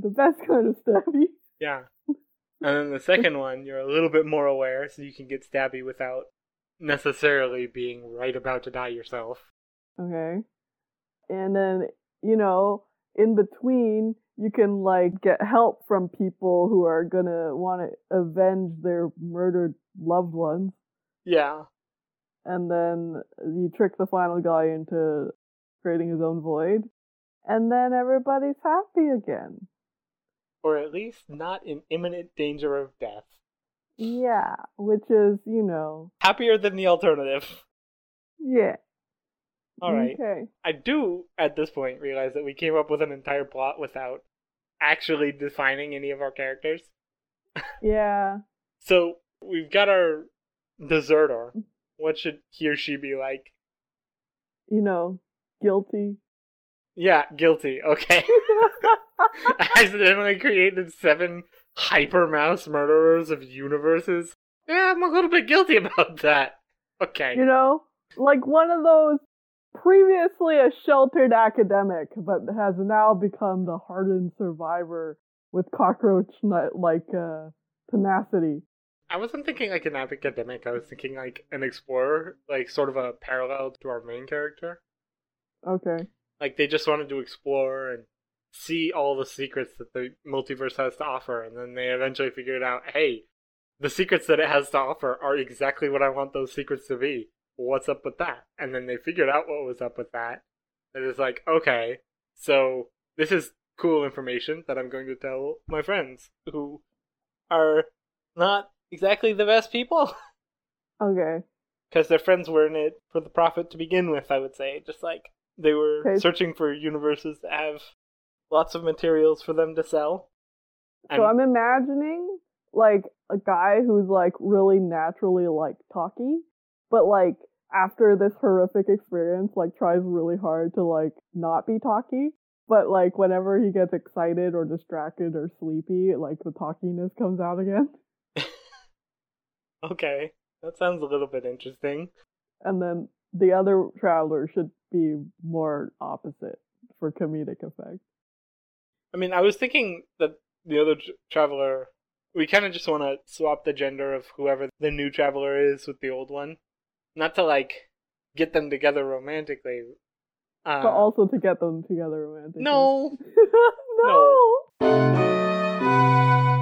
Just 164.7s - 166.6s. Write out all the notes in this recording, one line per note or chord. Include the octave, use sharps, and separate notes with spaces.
C3 A3 D#4 F4 F#5
F#3 A3 D#5
C3 B4 F#5